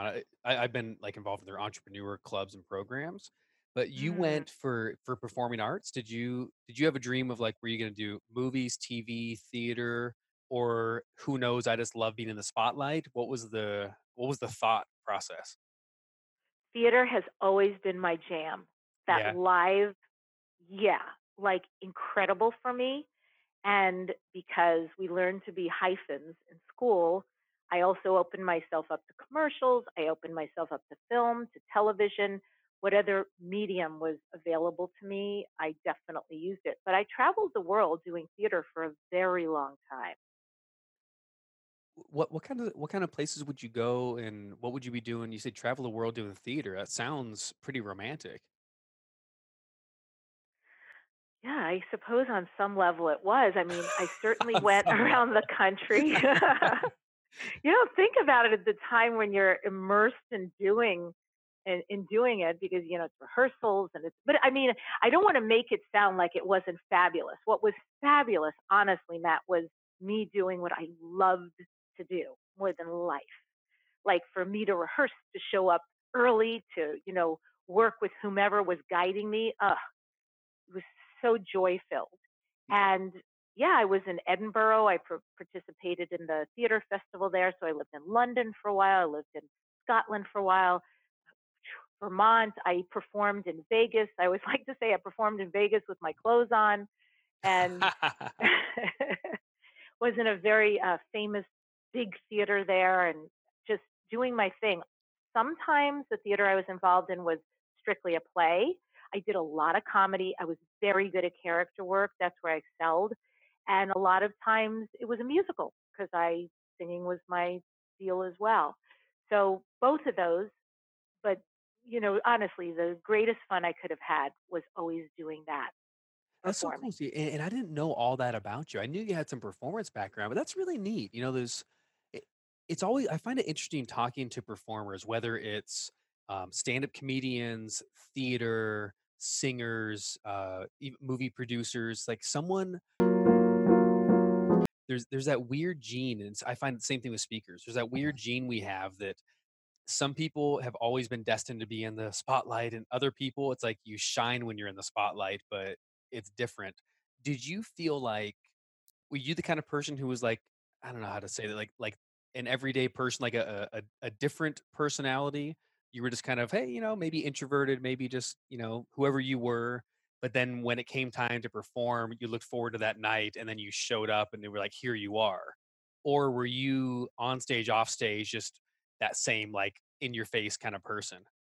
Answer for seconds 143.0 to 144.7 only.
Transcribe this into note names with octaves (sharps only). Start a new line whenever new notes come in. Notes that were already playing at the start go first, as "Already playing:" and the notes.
Already playing: F#3 A#3 F4
F#3 A#3 F4
F#3 A#3 F4
F#3 A#3 F4
F3 G#3 B3 F#4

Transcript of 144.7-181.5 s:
there's there's that weird gene, and I find the same thing with speakers. There's that weird gene we have that some people have always been destined to be in the spotlight, and other people, it's like you shine when you're in the spotlight, but it's different. Did you feel like were you the kind of person who was like, I don't know how to say that, like like an everyday person, like a a, a different personality? You were just kind of, hey, you know, maybe introverted, maybe just, you know, whoever you were. But then when it came time to perform, you looked forward to that night and then you showed up and they were like, here you are. Or were you on stage, off stage, just that same like in your face kind of person